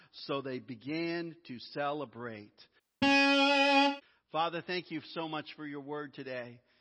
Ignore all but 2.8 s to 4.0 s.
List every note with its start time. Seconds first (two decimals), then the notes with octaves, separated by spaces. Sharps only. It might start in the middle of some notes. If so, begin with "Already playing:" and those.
3.03 C#4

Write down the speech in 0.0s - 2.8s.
So they began to celebrate.